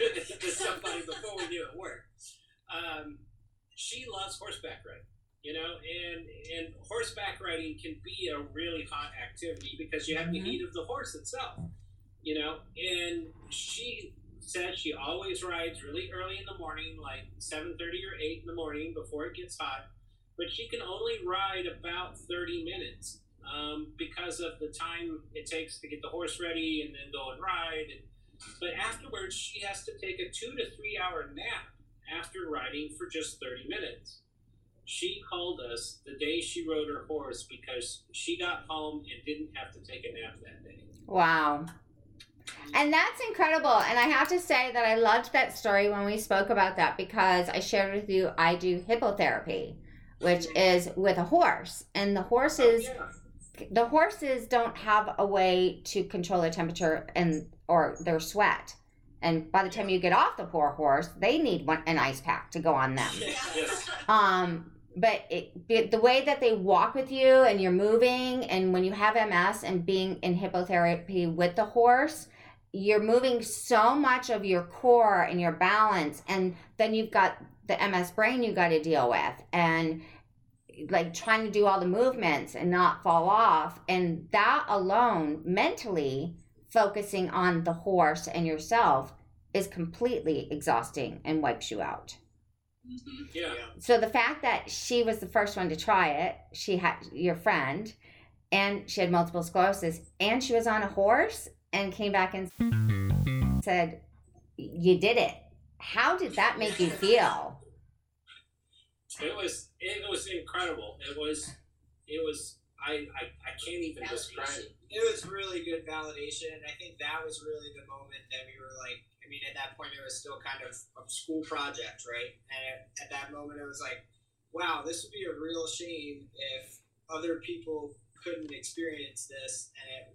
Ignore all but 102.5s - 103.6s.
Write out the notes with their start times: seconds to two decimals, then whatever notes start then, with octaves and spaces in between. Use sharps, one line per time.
102.60 A#3
102.72 A2
102.89 G2
103.10 F#1
103.26 C3
103.41 C2